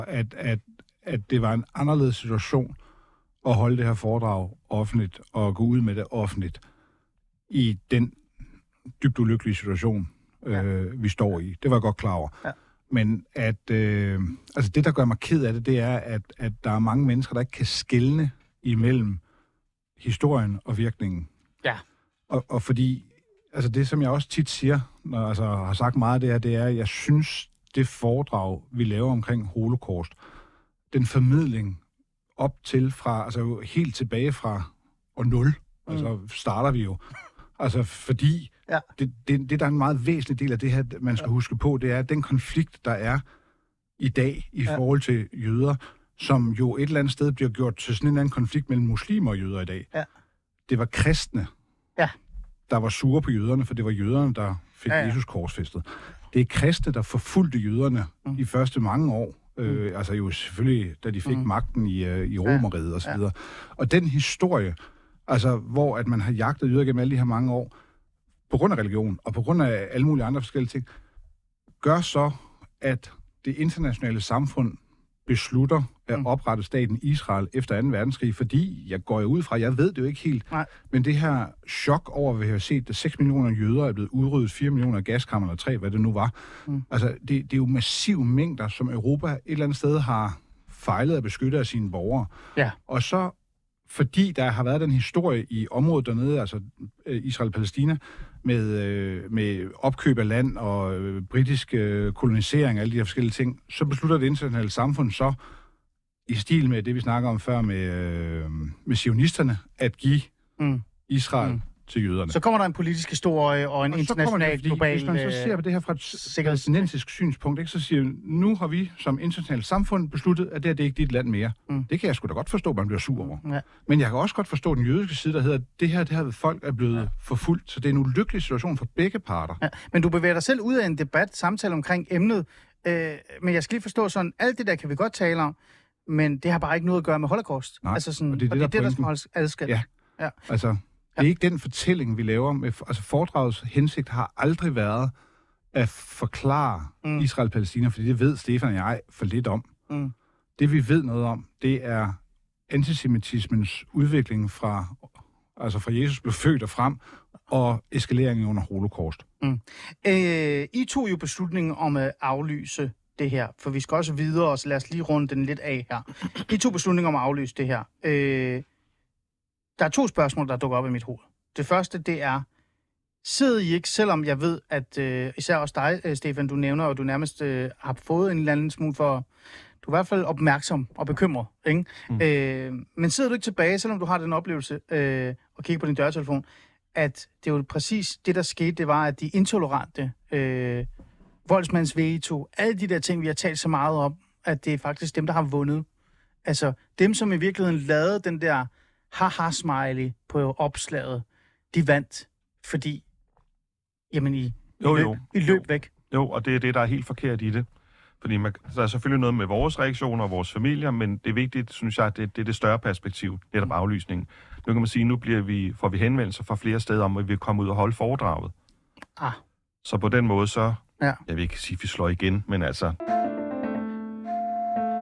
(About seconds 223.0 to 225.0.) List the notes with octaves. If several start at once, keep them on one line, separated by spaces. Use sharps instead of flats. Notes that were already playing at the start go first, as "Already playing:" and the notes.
Already playing: E4 F4
A3 F5
D4
D4
C4
A3
A3
F5
A3